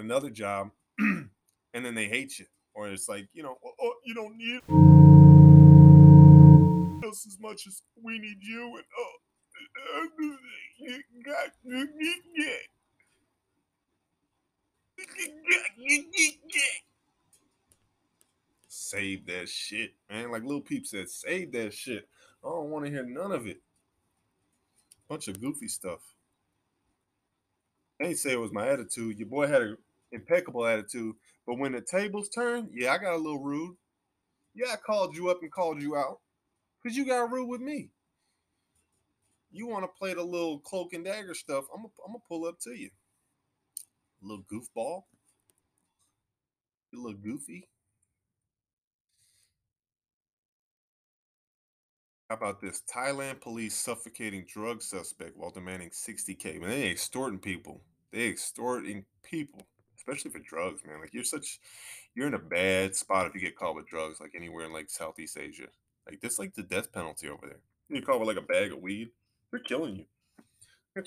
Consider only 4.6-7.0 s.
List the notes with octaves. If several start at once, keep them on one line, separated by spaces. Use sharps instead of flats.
F#2 D3 F3 D#4